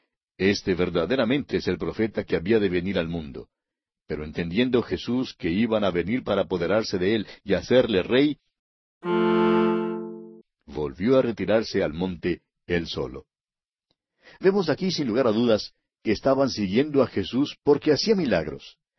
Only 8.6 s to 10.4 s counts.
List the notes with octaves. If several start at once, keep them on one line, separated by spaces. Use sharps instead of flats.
F3 A3